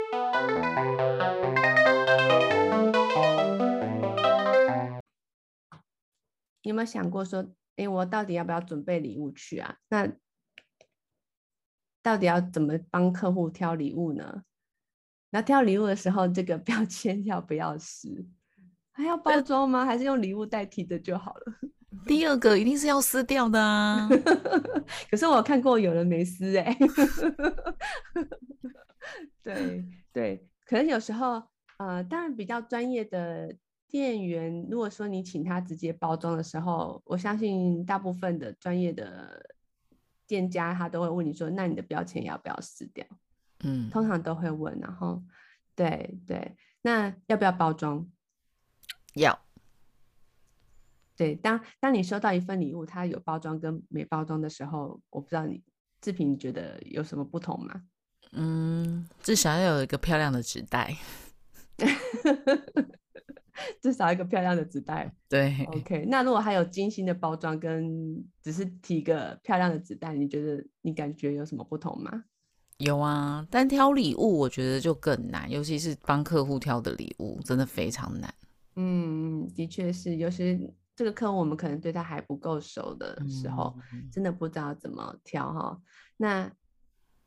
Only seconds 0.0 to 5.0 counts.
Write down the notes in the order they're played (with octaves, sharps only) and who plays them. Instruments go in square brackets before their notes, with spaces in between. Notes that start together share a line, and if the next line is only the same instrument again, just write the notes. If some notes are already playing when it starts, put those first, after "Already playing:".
Already playing: [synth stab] A4
B3
C3 B4
A4
E2
B4
C3
C3
F#3
C3
C5
C3 D#5
D#5
C3 C5
C3 C5
C5
E3 D#5
D#5
G2 A4
A3
A3 B4
C5
D#3
D#5
G3 E5
B3
A2
G3
D#5
C4 E5
D#5
C4
C5
B2